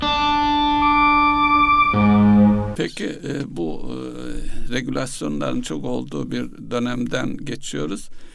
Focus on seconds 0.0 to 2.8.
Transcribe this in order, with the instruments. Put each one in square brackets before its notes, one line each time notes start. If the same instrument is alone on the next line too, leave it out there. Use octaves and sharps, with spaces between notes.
[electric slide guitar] D4
[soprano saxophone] D6
[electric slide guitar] G#2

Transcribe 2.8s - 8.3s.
Peki e, bu e, regülasyonların çok olduğu bir dönemden geçiyoruz.